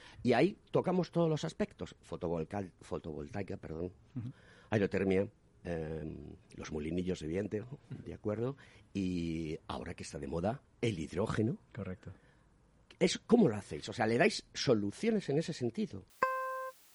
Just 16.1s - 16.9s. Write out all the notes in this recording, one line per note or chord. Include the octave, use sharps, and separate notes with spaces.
C5